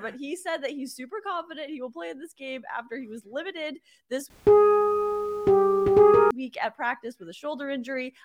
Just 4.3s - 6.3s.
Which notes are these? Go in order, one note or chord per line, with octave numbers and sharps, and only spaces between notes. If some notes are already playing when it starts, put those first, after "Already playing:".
G#4
G4
G4
G#4
A#4